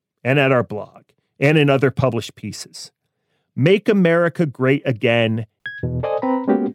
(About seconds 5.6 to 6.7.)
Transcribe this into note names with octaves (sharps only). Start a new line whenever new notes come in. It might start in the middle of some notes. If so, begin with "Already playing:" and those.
G#6
E2 B2
A4 C5 D5 D#5 G#5 D#6
C4 B4 A#5 B5
G#3 A#3 B3 C#4 F#4 G4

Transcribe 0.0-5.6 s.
and at our blog, and in other published pieces. Make America Great Again